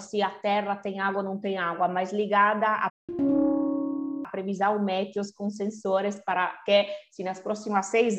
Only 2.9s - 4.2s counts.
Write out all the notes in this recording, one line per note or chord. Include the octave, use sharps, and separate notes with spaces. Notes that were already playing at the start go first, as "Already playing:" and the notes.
F4
C#4
D#4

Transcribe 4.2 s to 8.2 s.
previsão méteos com sensores para que se nas próximas seis